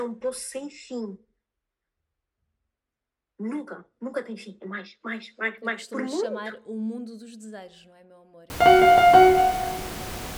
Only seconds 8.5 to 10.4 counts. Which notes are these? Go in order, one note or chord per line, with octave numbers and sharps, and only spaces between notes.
F5
F#4 F#5
F5
F5
F#4 F#5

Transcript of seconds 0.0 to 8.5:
é um poço sem fim. Nunca, nunca tem fim. Mais, mais, mais, mais. Por chamar o mundo dos desejos, não é, meu amor?